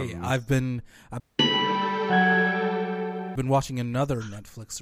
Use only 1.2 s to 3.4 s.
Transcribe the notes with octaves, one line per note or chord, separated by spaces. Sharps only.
G3 A4 G5 B5
F#3 F#5 G#6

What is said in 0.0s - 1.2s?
yeah. I've been I've